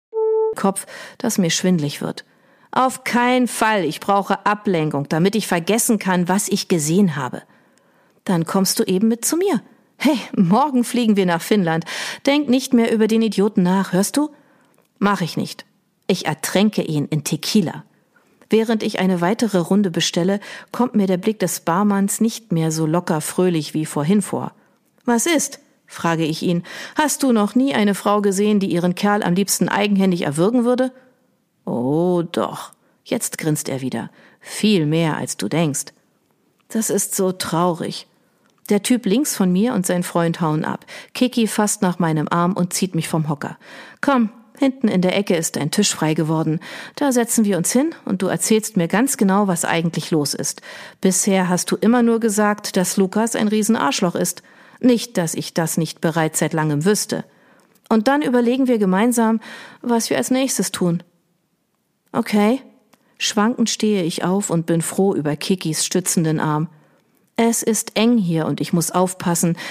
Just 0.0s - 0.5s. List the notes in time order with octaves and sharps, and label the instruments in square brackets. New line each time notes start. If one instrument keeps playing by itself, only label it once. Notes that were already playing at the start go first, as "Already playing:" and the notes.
[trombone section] A4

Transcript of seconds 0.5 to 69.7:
Kopf, dass mir schwindlig wird. Auf keinen Fall. Ich brauche Ablenkung, damit ich vergessen kann, was ich gesehen habe. Dann kommst du eben mit zu mir. Hey, morgen fliegen wir nach Finnland. Denk nicht mehr über den Idioten nach, hörst du? Mach ich nicht. Ich ertränke ihn in Tequila. Während ich eine weitere Runde bestelle, kommt mir der Blick des Barmanns nicht mehr so locker fröhlich wie vorhin vor. Was ist? frage ich ihn. Hast du noch nie eine Frau gesehen, die ihren Kerl am liebsten eigenhändig erwürgen würde? Oh, doch. Jetzt grinst er wieder. Viel mehr, als du denkst. Das ist so traurig. Der Typ links von mir und sein Freund hauen ab. Kiki fasst nach meinem Arm und zieht mich vom Hocker. Komm, hinten in der Ecke ist ein Tisch frei geworden. Da setzen wir uns hin und du erzählst mir ganz genau, was eigentlich los ist. Bisher hast du immer nur gesagt, dass Lukas ein Riesenarschloch ist. Nicht, dass ich das nicht bereits seit langem wüsste. Und dann überlegen wir gemeinsam, was wir als nächstes tun. Okay. Schwankend stehe ich auf und bin froh über Kikis stützenden Arm. Es ist eng hier und ich muss aufpassen,